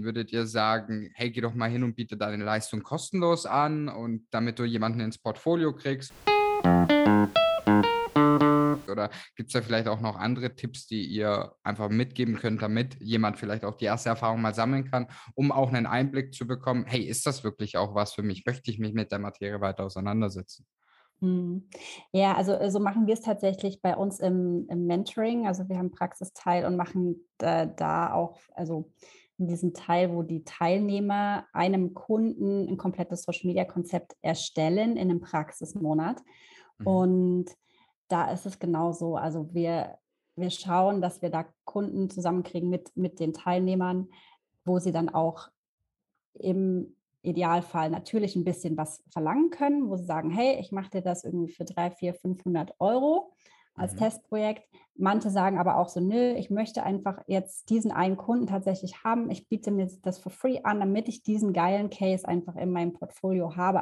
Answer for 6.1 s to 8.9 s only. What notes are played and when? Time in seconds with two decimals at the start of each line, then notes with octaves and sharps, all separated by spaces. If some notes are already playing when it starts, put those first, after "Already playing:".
6.27 G#4
6.64 F2
6.89 D4
7.06 G#2
7.36 E5
7.67 G#2
7.83 A#4
8.16 D3
8.41 D3